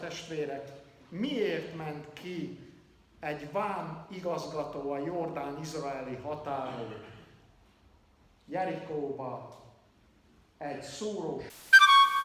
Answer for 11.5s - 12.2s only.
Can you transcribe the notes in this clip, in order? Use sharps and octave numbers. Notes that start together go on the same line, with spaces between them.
G6
D6
C#6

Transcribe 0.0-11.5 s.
testvérek, miért ment ki egy vám igazgató a Jordán-izraeli határon Jerikóba egy szúrós